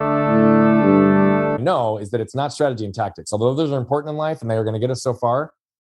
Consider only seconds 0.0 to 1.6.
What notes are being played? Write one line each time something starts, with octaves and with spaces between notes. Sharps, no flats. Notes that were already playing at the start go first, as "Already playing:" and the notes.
Already playing: D3 A3 D4 A4
A2
G2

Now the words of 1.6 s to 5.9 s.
know is that it's not strategy and tactics. Although those are important in life and they are going to get us so far,